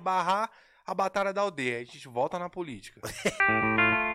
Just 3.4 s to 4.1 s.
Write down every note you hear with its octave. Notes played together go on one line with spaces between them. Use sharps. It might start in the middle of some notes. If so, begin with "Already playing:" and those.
Already playing: G4
A2
A2
A3 F4
A3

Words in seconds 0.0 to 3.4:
barrar a batalha da aldeia. Aí A gente volta na política.